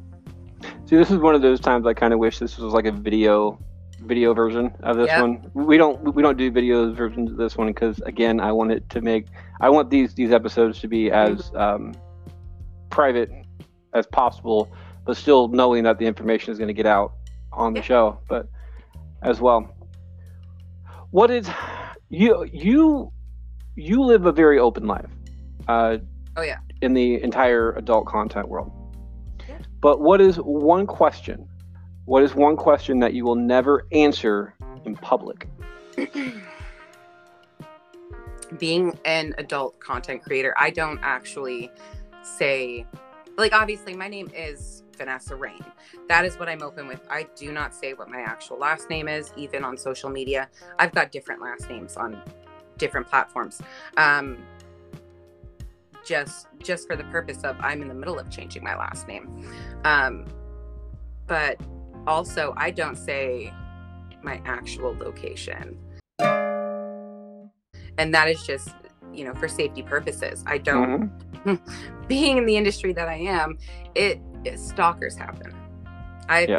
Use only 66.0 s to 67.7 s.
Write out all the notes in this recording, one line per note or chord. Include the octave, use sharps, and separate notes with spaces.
G#3 D5 F5